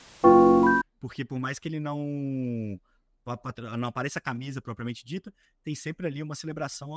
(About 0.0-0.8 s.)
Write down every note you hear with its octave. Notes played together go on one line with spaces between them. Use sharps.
F#1 F4 B4 G5 C#6
B5 G6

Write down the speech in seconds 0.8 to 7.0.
porque por mais que ele não não aparece a camisa propriamente dita, tem sempre ali uma celebração.